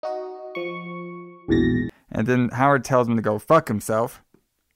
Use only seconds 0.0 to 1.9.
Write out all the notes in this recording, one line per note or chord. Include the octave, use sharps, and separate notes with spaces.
D#4 F#4 D#5
F3 C#6
A#1 E2 G#2 B2 A6 A#6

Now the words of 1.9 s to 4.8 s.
And then Howard tells him to go fuck himself.